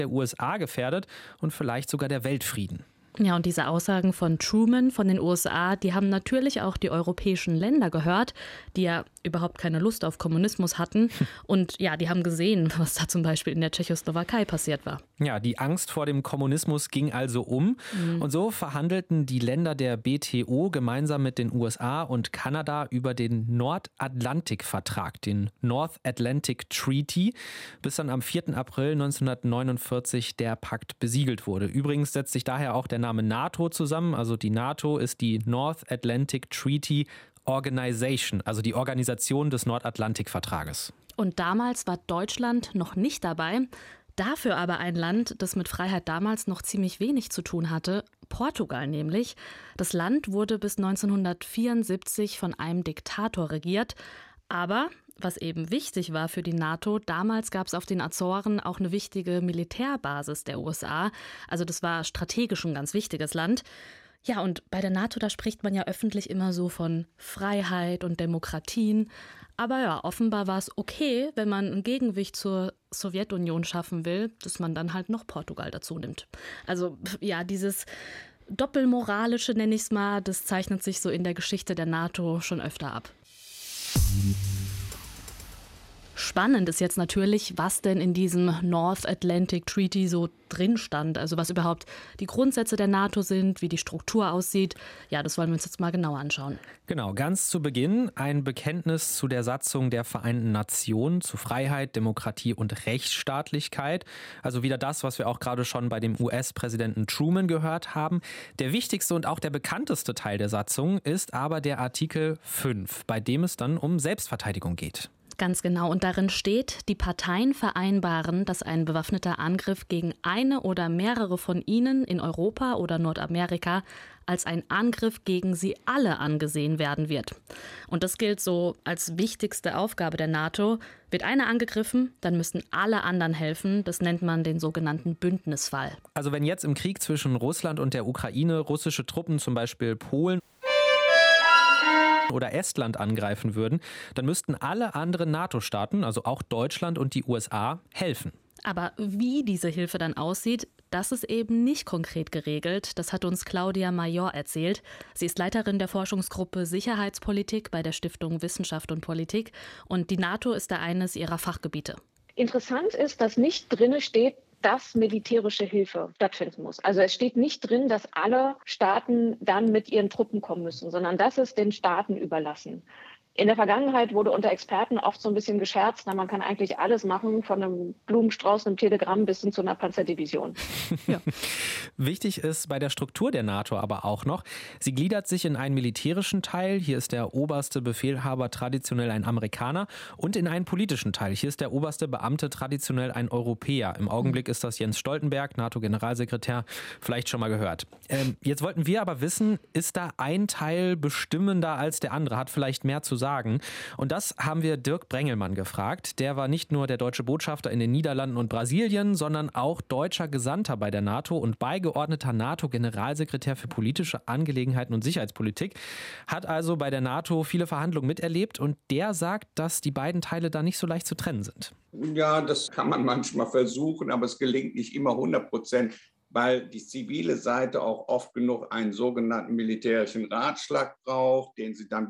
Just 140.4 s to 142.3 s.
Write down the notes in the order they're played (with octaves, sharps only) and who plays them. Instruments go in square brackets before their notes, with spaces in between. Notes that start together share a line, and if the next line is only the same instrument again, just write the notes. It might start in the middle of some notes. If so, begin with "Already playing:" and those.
[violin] C5 D5
E5 G#6
B5 F6
D#4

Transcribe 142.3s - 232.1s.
oder Estland angreifen würden, dann müssten alle anderen NATO-Staaten, also auch Deutschland und die USA, helfen. Aber wie diese Hilfe dann aussieht, das ist eben nicht konkret geregelt. Das hat uns Claudia Major erzählt. Sie ist Leiterin der Forschungsgruppe Sicherheitspolitik bei der Stiftung Wissenschaft und Politik und die NATO ist da eines ihrer Fachgebiete. Interessant ist, dass nicht drinne steht, dass militärische Hilfe stattfinden muss. Also es steht nicht drin, dass alle Staaten dann mit ihren Truppen kommen müssen, sondern das ist den Staaten überlassen. In der Vergangenheit wurde unter Experten oft so ein bisschen gescherzt, na, man kann eigentlich alles machen, von einem Blumenstrauß, einem Telegramm bis hin zu einer Panzerdivision. ja. Wichtig ist bei der Struktur der NATO aber auch noch, sie gliedert sich in einen militärischen Teil, hier ist der oberste Befehlhaber traditionell ein Amerikaner, und in einen politischen Teil, hier ist der oberste Beamte traditionell ein Europäer. Im Augenblick ist das Jens Stoltenberg, NATO-Generalsekretär, vielleicht schon mal gehört. Ähm, jetzt wollten wir aber wissen, ist da ein Teil bestimmender als der andere, hat vielleicht mehr zu sagen. Und das haben wir Dirk Brengelmann gefragt. Der war nicht nur der deutsche Botschafter in den Niederlanden und Brasilien, sondern auch deutscher Gesandter bei der NATO und beigeordneter NATO-Generalsekretär für politische Angelegenheiten und Sicherheitspolitik. Hat also bei der NATO viele Verhandlungen miterlebt und der sagt, dass die beiden Teile da nicht so leicht zu trennen sind. Ja, das kann man manchmal versuchen, aber es gelingt nicht immer 100 Prozent weil die zivile Seite auch oft genug einen sogenannten militärischen Ratschlag braucht, den sie dann